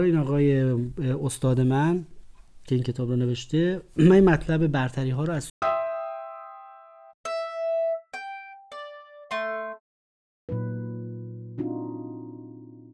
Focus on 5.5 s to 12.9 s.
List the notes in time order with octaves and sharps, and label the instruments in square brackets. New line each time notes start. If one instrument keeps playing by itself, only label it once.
[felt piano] E5 G5 C6 D#6 E6
[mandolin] E5
G5
D5
A3 C6
[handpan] A#2 F#3 D#4 B4
C4 D4 D#4 F4 F#4